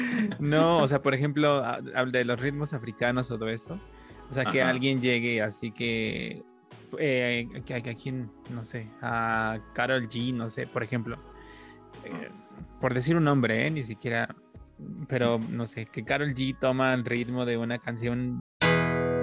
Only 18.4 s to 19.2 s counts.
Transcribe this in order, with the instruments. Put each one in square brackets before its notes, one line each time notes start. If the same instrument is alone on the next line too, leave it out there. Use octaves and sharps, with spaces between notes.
[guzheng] E2 B2 B4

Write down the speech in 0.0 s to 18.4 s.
No, o sea, por ejemplo, de los ritmos africanos, todo eso. O sea, que alguien llegue así que. Eh, a, quién, no sé, a Carol G, no sé, por ejemplo. Eh, por decir un nombre, ¿eh? ni siquiera. Pero no sé, que Carol G toma el ritmo de una canción